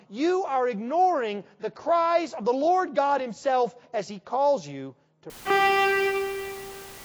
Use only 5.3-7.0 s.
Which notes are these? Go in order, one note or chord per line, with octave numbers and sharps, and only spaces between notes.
G4